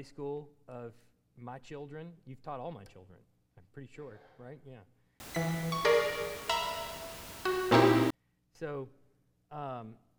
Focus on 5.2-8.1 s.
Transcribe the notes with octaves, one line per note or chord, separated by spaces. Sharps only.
E3 B6
C#6
G#4 A#4 D5
E5 A#5 B5 E6
F#4
A#2 C4 D#4 E4 G4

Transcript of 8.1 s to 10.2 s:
So um,